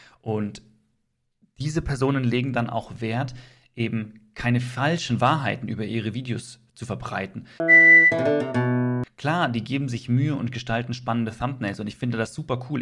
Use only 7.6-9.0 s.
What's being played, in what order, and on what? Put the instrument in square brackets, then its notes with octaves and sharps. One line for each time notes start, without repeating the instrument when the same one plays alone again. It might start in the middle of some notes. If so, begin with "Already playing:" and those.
Already playing: [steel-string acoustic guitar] E3
[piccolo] B6
[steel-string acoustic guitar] E3
C3
D3
C3
B2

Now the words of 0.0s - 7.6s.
Und diese Personen legen dann auch Wert, eben keine falschen Wahrheiten über ihre Videos zu verbreiten.